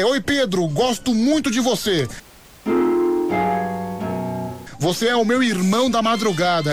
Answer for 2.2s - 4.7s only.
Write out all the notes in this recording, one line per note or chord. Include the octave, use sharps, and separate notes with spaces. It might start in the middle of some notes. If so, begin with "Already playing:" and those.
C4 D#4 F4 G#4 A4
G2 F#3 G3 G#4 F5
F#2 B2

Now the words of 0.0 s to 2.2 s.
Oi, Pedro, gosto muito de você.